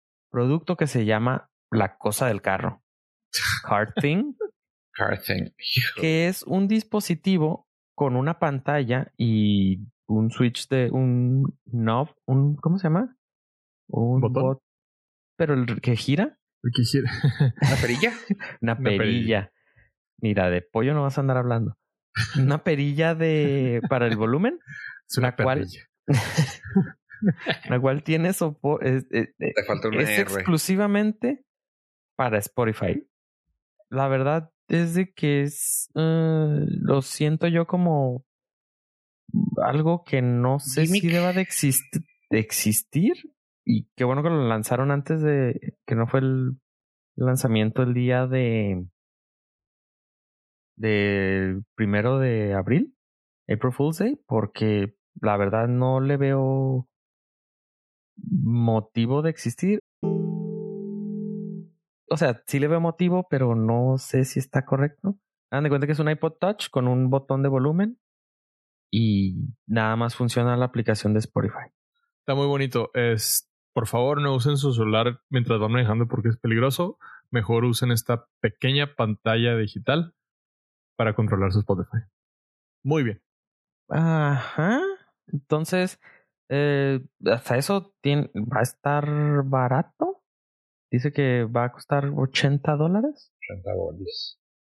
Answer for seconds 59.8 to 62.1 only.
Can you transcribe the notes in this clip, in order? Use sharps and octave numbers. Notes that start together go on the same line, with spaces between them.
E3 G#3 G4 A4